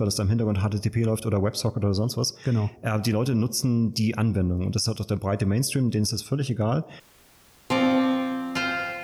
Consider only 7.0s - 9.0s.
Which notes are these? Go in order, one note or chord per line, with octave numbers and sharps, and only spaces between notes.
F3 C4 D5
F4 C5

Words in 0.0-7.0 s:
dass da im Hintergrund HTTP läuft oder WebSocket oder sonst was. Genau. Äh, die Leute nutzen die Anwendung und das hat doch der breite Mainstream, denen ist das völlig egal.